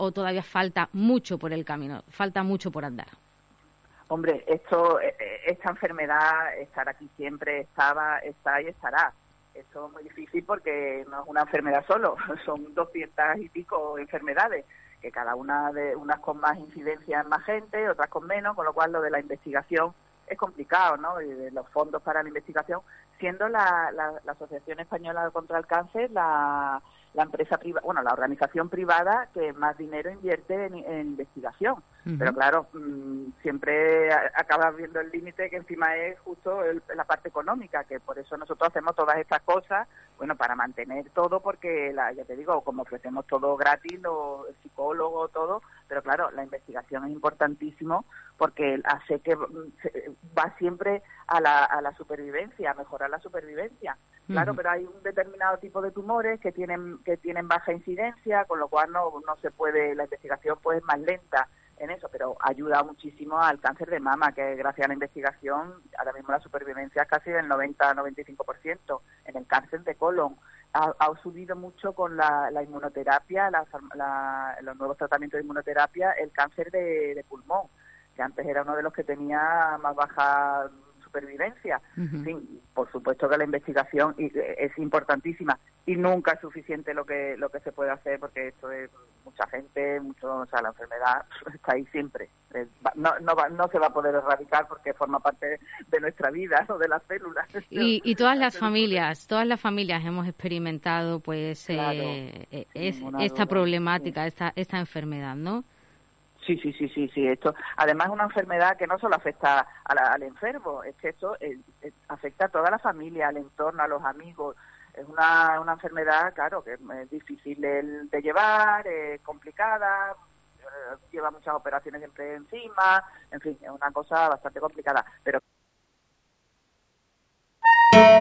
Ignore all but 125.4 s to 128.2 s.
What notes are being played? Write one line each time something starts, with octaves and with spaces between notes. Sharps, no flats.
A#5
A3